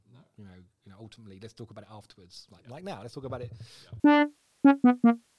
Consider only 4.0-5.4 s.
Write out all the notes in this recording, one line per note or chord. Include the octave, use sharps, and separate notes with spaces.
D4
C#4
B3
A#3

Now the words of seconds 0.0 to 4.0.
No. You know, you know. Ultimately, let's talk about it afterwards. Like Yeah. like now, let's talk about it Yeah.